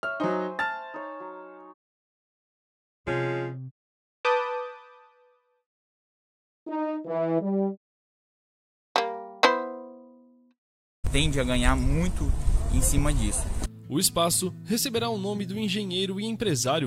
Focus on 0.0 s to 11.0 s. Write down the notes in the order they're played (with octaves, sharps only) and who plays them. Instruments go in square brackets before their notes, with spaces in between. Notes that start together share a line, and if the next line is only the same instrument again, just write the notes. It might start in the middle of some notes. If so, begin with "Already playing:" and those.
[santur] C#5 E5 [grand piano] F6
[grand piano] F#3 D#4 [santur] C5 G#5
[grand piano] A5 F6 A6
[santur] D#4 C#5
F#3
[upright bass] C3 [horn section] F3 G#3 C#4
[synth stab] B4 A5 D6 D#6 G6
[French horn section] D#4
E3
G3
[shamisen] G3 A#3
B3 E4 C5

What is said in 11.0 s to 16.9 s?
tende a ganhar muito em cima disso. O espaço receberá o nome do engenheiro e empresário